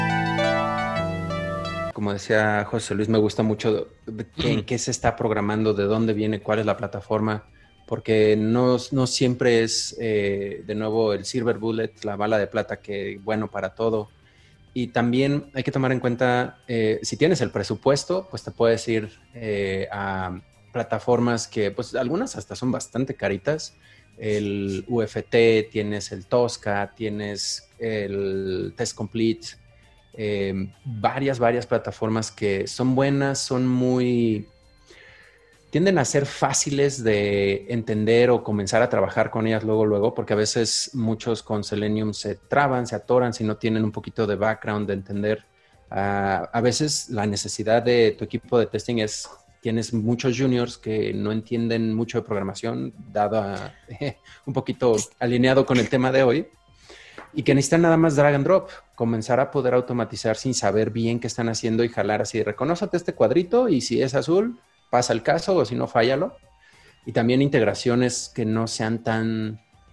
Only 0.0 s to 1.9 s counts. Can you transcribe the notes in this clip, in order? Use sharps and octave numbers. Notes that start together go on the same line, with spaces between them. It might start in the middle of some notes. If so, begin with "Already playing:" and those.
Already playing: A2 E3 G5 A5 B5
F#5
F#5
D5
E5
F#5
F#2 E3 E5
D5
E5